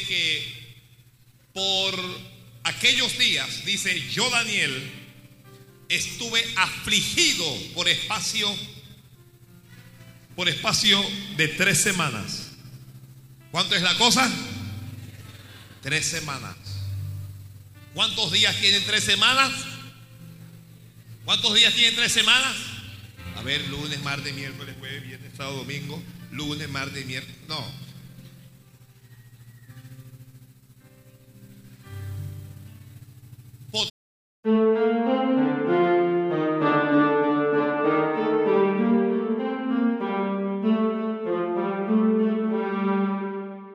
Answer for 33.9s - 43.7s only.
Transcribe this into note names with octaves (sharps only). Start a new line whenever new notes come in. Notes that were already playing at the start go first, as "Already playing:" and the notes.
A3
A#3
C4
D3 D4
F3 F4
D#3 D#4
D3 D4
D3 D4
D3 D4
D3 D4
D#3 D#4
A3 A4
G3 G4
A#3
A3
C4
A#3
G3
A3
A3
F3
G3
A3
A3
G3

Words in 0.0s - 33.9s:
que por aquellos días, dice yo Daniel, estuve afligido por espacio por espacio de tres semanas. ¿Cuánto es la cosa? Tres semanas. ¿Cuántos días tienen tres semanas? ¿Cuántos días tienen tres semanas? A ver, lunes, martes, miércoles, jueves, viernes, sábado, domingo. Lunes, martes, miércoles. No. Por